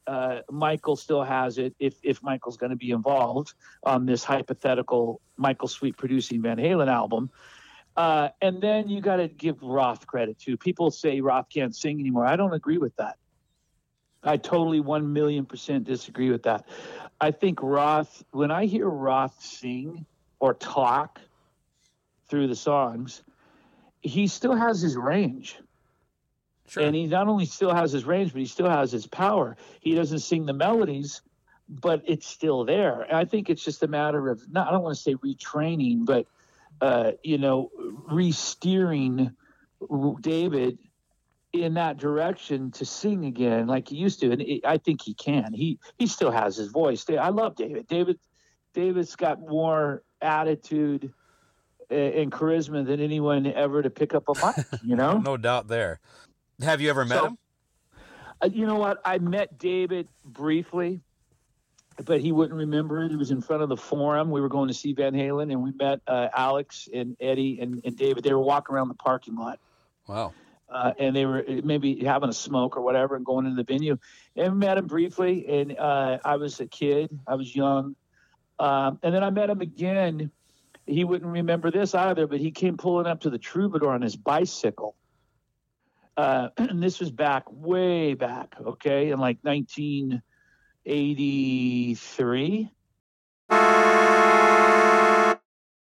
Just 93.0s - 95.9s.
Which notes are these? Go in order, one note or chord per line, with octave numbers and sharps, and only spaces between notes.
G#3 A3 F4 F#4 G#4 A4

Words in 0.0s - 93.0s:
Uh, Michael still has it. If if Michael's going to be involved on this hypothetical Michael Sweet producing Van Halen album, uh, and then you got to give Roth credit too. People say Roth can't sing anymore. I don't agree with that. I totally one million percent disagree with that. I think Roth. When I hear Roth sing or talk through the songs, he still has his range. sure. And he not only still has his range, but he still has his power. He doesn't sing the melodies, but it's still there. I think it's just a matter of not I don't want to say retraining, but uh, you know, re-steering David in that direction to sing again like he used to. And it, I think he can. He he still has his voice. I love David. David David's got more attitude and charisma than anyone ever to pick up a mic. You know. no doubt there. Have you ever met So- him? Uh, you know what? I met David briefly, but he wouldn't remember it. It was in front of the forum. We were going to see Van Halen, and we met uh, Alex and Eddie and, and David. They were walking around the parking lot, Wow. uh, and they were maybe having a smoke or whatever, and going into the venue. And we met him briefly, and uh, I was a kid. I was young, um, and then I met him again. He wouldn't remember this either, but he came pulling up to the Troubadour on his bicycle uh, and this was back way back, okay, in like 1983,